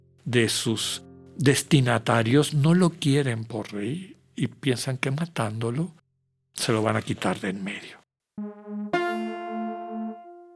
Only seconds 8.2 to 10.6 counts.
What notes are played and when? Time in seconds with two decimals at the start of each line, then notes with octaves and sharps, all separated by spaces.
8.38 G#3
8.93 A3 F4